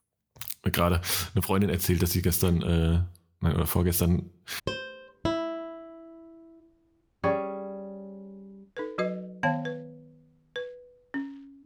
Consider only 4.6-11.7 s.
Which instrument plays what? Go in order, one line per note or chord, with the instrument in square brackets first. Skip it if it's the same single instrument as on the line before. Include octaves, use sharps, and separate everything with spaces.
[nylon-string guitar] C5
E4
[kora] G3 C#4 G#4 C#5
[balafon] D#4 A4 B4
F#3 F#4 B4 D#5
D#3 B3 C#5 F5 A5
B4
B4
C#4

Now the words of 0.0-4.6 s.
gerade eine Freundin erzählt, dass sie gestern äh, nein, oder vorgestern